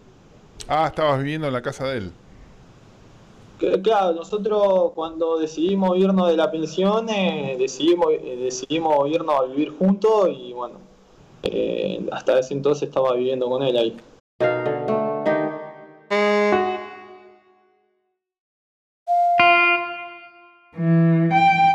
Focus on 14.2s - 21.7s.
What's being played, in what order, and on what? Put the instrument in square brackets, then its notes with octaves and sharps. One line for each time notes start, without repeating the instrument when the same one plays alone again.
[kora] B2 D#4 A#4 F5
D3
A3
D#3 D#4 G4
[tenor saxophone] G#3
[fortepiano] F#4
[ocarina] F5
[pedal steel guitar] F4
[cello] E3
G5